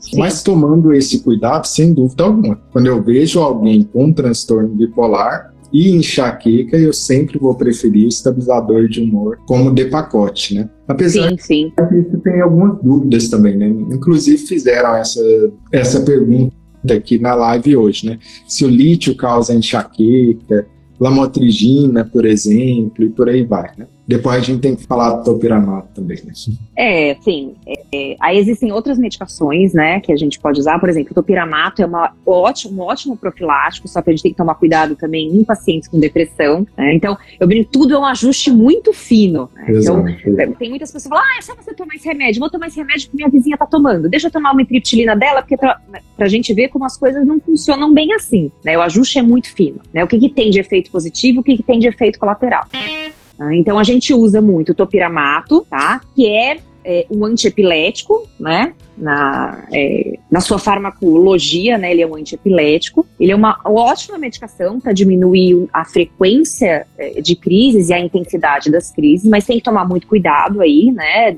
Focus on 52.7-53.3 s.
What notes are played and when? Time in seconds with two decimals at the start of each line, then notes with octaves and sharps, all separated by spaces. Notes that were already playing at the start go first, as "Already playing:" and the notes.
52.74 C4
52.80 G#3
52.86 D#4